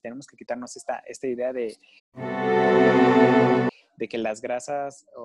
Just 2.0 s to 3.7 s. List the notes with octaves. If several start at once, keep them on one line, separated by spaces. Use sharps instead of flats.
C3 G3 B3 F#4 A4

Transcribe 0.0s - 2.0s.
Tenemos que quitarnos esta, esta idea de,